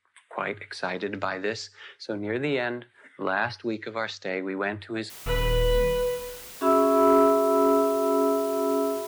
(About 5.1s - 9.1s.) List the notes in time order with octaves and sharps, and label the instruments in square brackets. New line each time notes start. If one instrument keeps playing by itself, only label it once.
[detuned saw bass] D#1 [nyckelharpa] B4
[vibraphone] C#4 F#4 G#4 E5 B5 E6